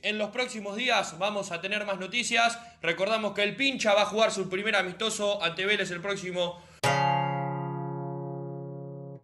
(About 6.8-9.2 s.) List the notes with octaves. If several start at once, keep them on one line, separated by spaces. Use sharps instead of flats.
C#3 F3 F5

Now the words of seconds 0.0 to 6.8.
En los próximos días vamos a tener más noticias. Recordamos que el pincha va a jugar su primer amistoso ante Vélez el próximo